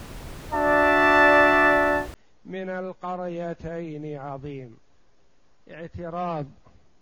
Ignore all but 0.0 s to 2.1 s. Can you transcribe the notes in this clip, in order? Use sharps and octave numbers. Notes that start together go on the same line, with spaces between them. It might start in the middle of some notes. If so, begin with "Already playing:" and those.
D4 F#4 D5 E5 A5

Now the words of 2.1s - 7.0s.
من القريتين عظيم. اعتراض